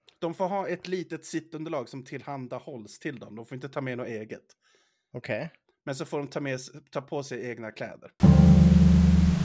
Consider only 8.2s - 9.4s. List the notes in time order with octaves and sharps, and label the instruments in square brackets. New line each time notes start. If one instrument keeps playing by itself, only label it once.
[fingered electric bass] D#2 D3 F3 G3